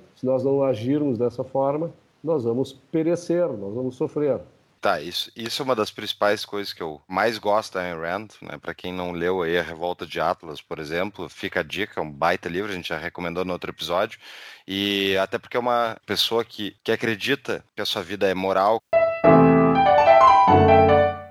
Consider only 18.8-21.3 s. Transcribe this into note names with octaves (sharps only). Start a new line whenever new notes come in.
E5
E2 C3 E3 A3 C4 E5
G5
D5 F#5
A5
E5 G5
C6
G5 B5
F#2 D3 A3 F#5 A5
E5 G5
D5 F#5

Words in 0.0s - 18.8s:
se nós não agirmos dessa forma, nós vamos perecer, nós vamos sofrer. Tá, isso, isso é uma das principais coisas que eu mais gosto da Ayn Rand, né? Para quem não leu aí a Revolta de Atlas, por exemplo, fica a dica, é um baita livro, a gente já recomendou no outro episódio. E até porque é uma pessoa que, que acredita que a sua vida é moral,